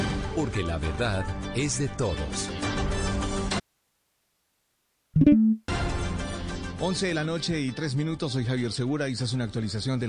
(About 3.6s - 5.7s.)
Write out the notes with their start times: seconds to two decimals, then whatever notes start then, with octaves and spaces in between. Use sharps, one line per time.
5.16 D#3
5.21 C#4
5.26 D4
5.32 A3